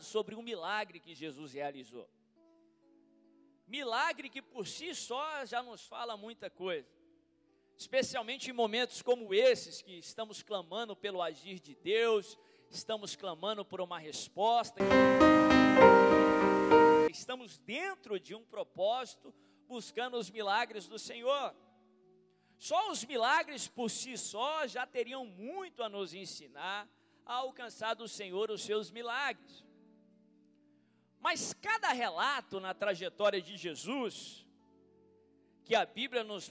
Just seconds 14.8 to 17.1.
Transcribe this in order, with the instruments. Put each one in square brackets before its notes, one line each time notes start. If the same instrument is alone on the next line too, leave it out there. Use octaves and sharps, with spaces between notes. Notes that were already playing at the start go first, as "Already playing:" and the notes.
Already playing: [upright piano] A#2 G3 C4
[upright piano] C4 [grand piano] C5
[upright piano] D#4
C4
[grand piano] C5
[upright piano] G3 [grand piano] A#4
[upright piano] D#4
G3
[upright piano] D#4 [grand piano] A#4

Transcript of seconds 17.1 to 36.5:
estamos dentro de um propósito, buscando os milagres do Senhor. Só os milagres por si só já teriam muito a nos ensinar a alcançar do Senhor os seus milagres. Mas cada relato na trajetória de Jesus, que a Bíblia nos